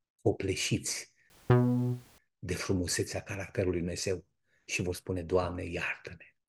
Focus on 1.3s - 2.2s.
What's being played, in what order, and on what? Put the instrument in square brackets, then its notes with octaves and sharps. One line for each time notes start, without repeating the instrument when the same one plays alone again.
[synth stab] B2